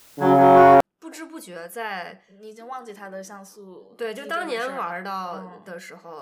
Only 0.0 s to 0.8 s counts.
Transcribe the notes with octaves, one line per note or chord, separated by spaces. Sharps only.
C#3 F#3
F#3
F#4